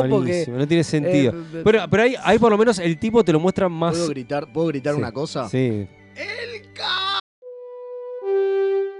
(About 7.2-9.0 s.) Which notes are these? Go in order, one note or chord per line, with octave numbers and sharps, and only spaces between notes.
B4
G4